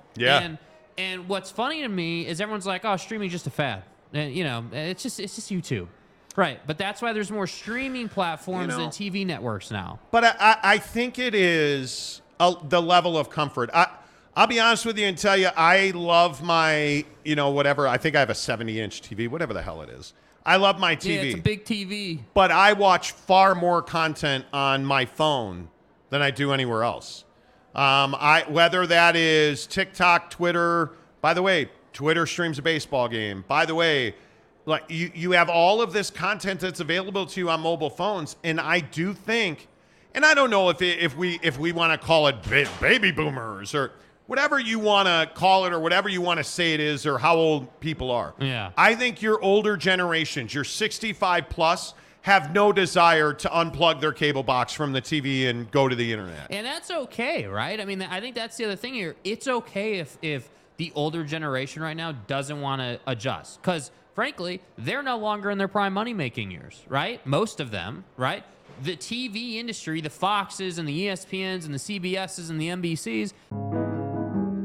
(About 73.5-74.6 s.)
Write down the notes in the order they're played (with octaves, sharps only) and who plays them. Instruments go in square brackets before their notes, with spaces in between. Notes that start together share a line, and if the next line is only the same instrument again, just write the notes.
[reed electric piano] G#2 [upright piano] C#3
[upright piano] E3 G#3 B3 D#4
C#3
E3 G#3 B3 D#4
[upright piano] E2 [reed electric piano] G3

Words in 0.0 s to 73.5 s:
Yeah. And and what's funny to me is everyone's like, "Oh, streaming's just a fad." And you know, it's just it's just YouTube. Right, but that's why there's more streaming platforms You know- than TV networks now. But I, I, I think it is a, the level of comfort. I, I'll be honest with you and tell you, I love my, you know, whatever. I think I have a 70 inch TV, whatever the hell it is. I love my TV. Yeah, it's a big TV. but I watch far more content on my phone than I do anywhere else. Um, I whether that is TikTok, Twitter. By the way, Twitter streams a baseball game. By the way, Like you, you have all of this content that's available to you on mobile phones, and I do think, and I don't know if it, if we if we want to call it baby boomers or whatever you want to call it or whatever you want to say it is or how old people are. Yeah. I think your older generations, your 65 plus, have no desire to unplug their cable box from the TV and go to the internet. And that's okay, right? I mean, I think that's the other thing here. It's okay if if the older generation right now doesn't want to adjust because frankly, they're no longer in their prime money making years, right? Most of them, right? The TV industry, the Foxes and the ESPNs and the CBSs and the NBCs,